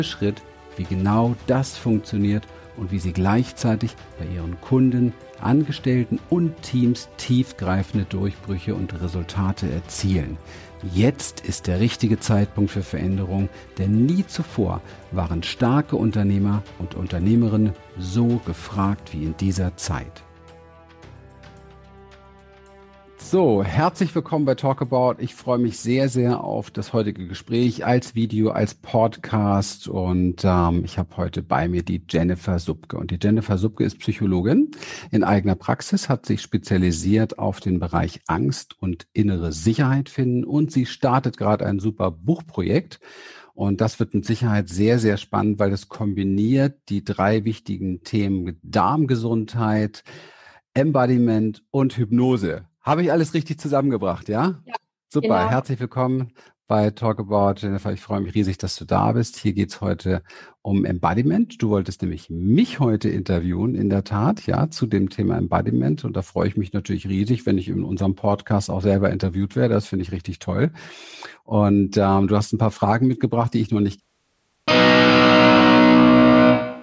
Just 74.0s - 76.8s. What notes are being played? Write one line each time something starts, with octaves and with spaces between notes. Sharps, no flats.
B3 D#4